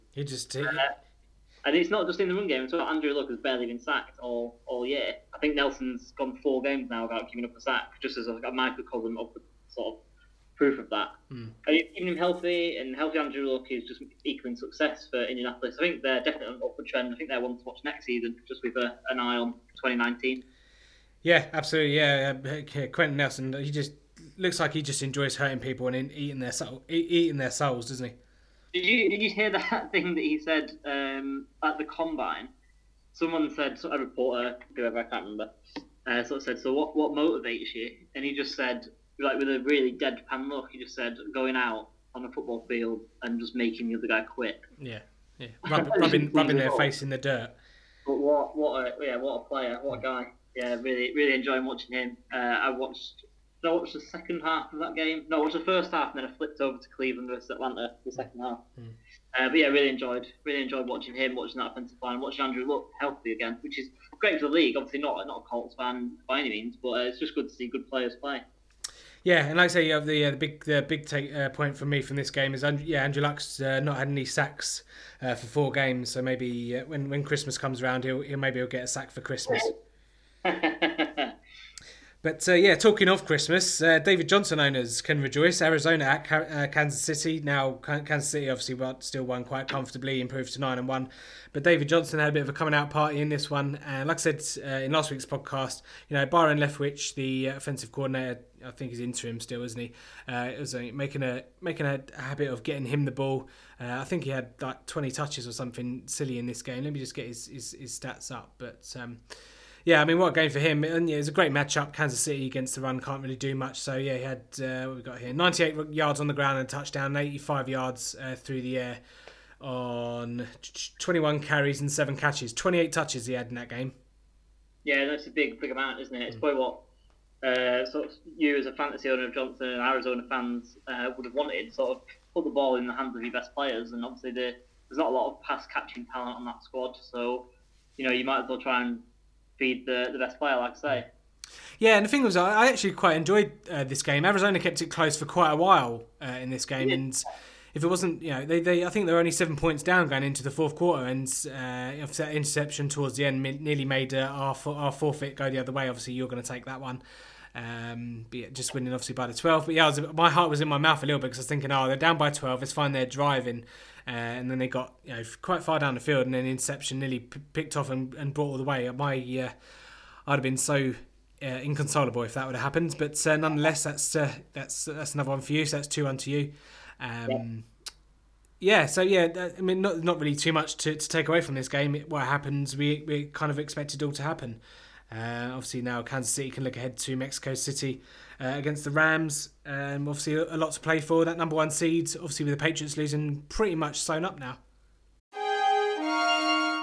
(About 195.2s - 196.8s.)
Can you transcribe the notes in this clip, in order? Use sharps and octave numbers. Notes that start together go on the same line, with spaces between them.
G#4 G5
D#4 F5 C#6 F6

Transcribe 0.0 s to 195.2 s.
He just uh, and it's not just in the run game. So Andrew Luck has barely been sacked all, all year. I think Nelson's gone four games now without giving up a sack, just as a, a microcosm of the sort of proof of that. Mm. And even him healthy and healthy Andrew Luck is just equaling success for Indianapolis. I think they're definitely on an upward trend. I think they're one to watch next season, just with a, an eye on 2019. Yeah, absolutely. Yeah, Quenton Nelson. He just looks like he just enjoys hurting people and eating their soul, eating their souls, doesn't he? Did you did you hear that thing that he said um, at the combine? Someone said, a reporter, whoever I can't remember, uh, sort of said, "So what what motivates you?" And he just said, like with a really deadpan look, he just said, "Going out on a football field and just making the other guy quit." Yeah, yeah, Rub, rubbing rubbing their face in the dirt. But what what a yeah what a player, what a guy. Yeah, really really enjoying watching him. Uh, I watched I watched the second half of that game. No, I watched the first half, and then I flipped over to Cleveland versus Atlanta the second half. Mm. Uh, but yeah, really enjoyed really enjoyed watching him, watching that offensive line, watching Andrew look healthy again, which is great for the league. Obviously, not not a Colts fan by any means, but uh, it's just good to see good players play. Yeah, and like I say, the uh, the big the big take, uh, point from me from this game is yeah Andrew Luck's uh, not had any sacks uh, for four games, so maybe uh, when when Christmas comes around, he'll, he'll maybe he'll get a sack for Christmas. But uh, yeah, talking of Christmas, uh, David Johnson owners can rejoice. Arizona at uh, Kansas City. Now, Kansas City obviously still won quite comfortably, improved to 9 and 1. But David Johnson had a bit of a coming out party in this one. And like I said uh, in last week's podcast, you know, Byron Leftwich, the offensive coordinator, I think he's interim still, isn't he? Uh, was making a making a habit of getting him the ball. Uh, I think he had like 20 touches or something silly in this game. Let me just get his, his, his stats up. But. Um, yeah, I mean, what a game for him. And yeah, it was a great matchup. Kansas City against the run can't really do much. So yeah, he had uh, what we got here: 98 yards on the ground and a touchdown, 85 yards uh, through the air on 21 carries and seven catches. 28 touches he had in that game. Yeah, that's a big, big amount, isn't it? It's mm. probably what uh, sort of you as a fantasy owner of Johnson and Arizona fans uh, would have wanted. Sort of put the ball in the hands of your best players, and obviously the, there's not a lot of pass catching talent on that squad. So you know you might as well try and feed the, the best player, like I say. Yeah, and the thing was, I actually quite enjoyed uh, this game. Arizona kept it close for quite a while uh, in this game, yeah. and if it wasn't, you know, they, they I think they were only seven points down going into the fourth quarter, and uh, that interception towards the end nearly made uh, our our forfeit go the other way. Obviously, you're going to take that one. Um, but just winning obviously by the 12. But yeah, was, my heart was in my mouth a little bit because I was thinking, oh, they're down by 12. It's fine, they're driving. Uh, and then they got you know quite far down the field, and then interception nearly p- picked off and, and brought all the way. My uh, I'd have been so uh, inconsolable if that would have happened. But uh, nonetheless, that's uh, that's that's another one for you. So that's two to you. Um, yeah. yeah. So yeah, I mean, not not really too much to, to take away from this game. What happens, we we kind of expected all to happen. Uh, obviously now Kansas City can look ahead to Mexico City uh, against the Rams. Um, obviously a lot to play for. That number one seed, obviously with the Patriots losing, pretty much sewn up now.